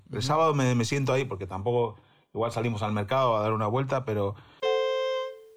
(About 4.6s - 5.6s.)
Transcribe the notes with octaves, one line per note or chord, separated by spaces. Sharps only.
A4 C5 F#5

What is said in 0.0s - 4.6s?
El sábado me, me, siento ahí, porque tampoco, igual salimos al mercado a dar una vuelta, pero